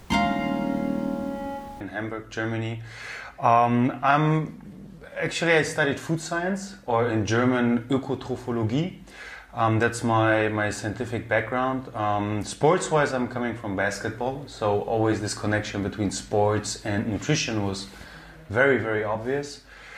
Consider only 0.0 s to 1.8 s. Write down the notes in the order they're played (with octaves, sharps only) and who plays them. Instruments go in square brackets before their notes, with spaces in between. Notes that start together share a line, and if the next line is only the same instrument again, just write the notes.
[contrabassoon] D#1 [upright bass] G#3 D4 [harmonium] C#4 [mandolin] F5 A#5 C6